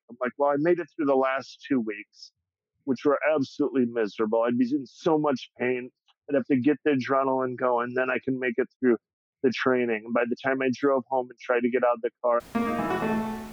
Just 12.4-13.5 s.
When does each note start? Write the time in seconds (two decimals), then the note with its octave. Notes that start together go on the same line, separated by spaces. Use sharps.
12.55 A#3
12.67 D#4
12.78 E3
12.90 F#4
13.02 A3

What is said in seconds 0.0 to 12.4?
I'm like, well, I made it through the last two weeks, which were absolutely miserable. I'd be in so much pain. I'd have to get the adrenaline going. Then I can make it through the training. And by the time I drove home and tried to get out of the car,